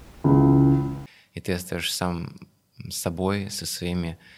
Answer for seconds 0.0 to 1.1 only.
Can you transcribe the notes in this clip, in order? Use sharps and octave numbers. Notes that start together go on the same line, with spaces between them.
C#2 C#3 E3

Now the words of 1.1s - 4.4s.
и ты остаешься сам с собой, со своими